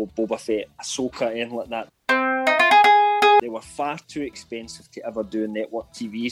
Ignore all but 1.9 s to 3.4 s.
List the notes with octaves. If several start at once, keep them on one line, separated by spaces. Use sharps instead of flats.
C4
D#4
F4
G#4
G#4
G#4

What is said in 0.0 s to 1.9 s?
Boba Fett, Ahsoka, anything like that.